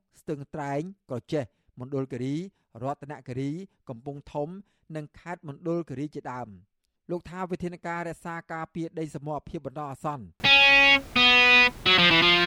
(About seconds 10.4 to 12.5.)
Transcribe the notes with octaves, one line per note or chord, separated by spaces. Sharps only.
C#4
B3
F#3
F3
E3
F3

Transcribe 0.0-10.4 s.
ស្ទឹងត្រែងក្រចេះមណ្ឌលគិរីរតនគិរីកំពង់ធំនិងខេត្តមណ្ឌលគិរីជាដើមលោកថាវិធានការរក្សាការពារដីសមរភាពបណ្ដោះអាសន្ន